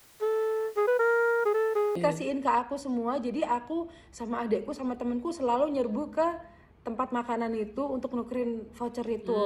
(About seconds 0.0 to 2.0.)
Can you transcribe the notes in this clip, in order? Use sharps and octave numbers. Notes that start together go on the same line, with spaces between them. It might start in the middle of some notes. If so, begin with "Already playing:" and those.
A4
G#4
B4
A#4
G#4
A4
G#4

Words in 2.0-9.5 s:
dikasihin ke aku semua. Jadi aku sama adekku sama temenku selalu nyerbu ke tempat makanan itu untuk nukerin voucher itu.